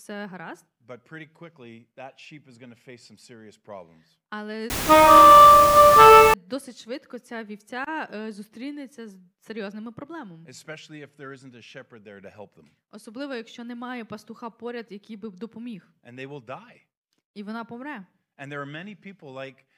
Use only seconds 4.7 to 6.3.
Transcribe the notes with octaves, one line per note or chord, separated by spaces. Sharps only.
D#4
D5
D5
A4